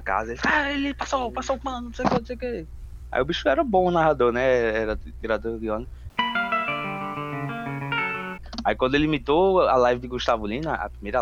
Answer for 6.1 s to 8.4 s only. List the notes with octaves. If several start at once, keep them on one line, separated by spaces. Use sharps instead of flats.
A#3 B5
G3 F5
A#3 E5
D3 D5
G3
D3
D3
C#3
A#3
C#3
C#3
A#4
F#3 A4
F#3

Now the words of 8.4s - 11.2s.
Aí quando ele imitou a live de Gustavo Lima, a primeira